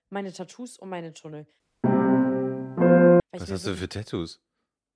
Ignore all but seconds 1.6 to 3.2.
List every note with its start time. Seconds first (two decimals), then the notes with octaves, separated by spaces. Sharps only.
1.84 C3 G3 C4 G4
2.77 F3 B3 F4 C5